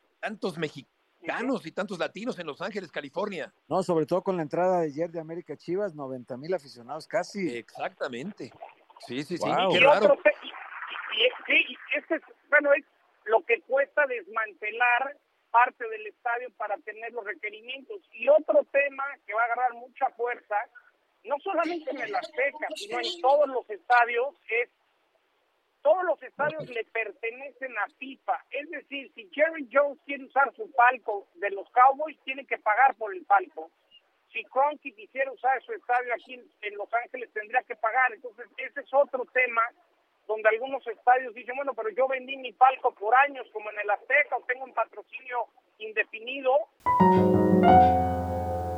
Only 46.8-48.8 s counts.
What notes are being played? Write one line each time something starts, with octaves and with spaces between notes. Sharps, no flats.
B5
F#3 A#5
G#2
G#2
F#3
F5
F2 F#5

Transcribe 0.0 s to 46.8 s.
Tantos mexicanos y tantos latinos en Los Ángeles, California. No, sobre todo con la entrada de ayer de América Chivas, 90 mil aficionados casi. Exactamente. Sí, sí, sí. Qué raro. y, este es, bueno, es lo que cuesta desmantelar parte del estadio para tener los requerimientos. Y otro tema que va a agarrar mucha fuerza, no solamente en el Azteca, sino en todos los estadios, es todos los estadios le pertenecen a FIFA. Es decir, si Jerry Jones quiere usar su palco de los Cowboys, tiene que pagar por el palco. Si Cronky quisiera usar su estadio aquí en Los Ángeles, tendría que pagar. Entonces, ese es otro tema donde algunos estadios dicen, bueno, pero yo vendí mi palco por años, como en el Azteca, o tengo un patrocinio indefinido,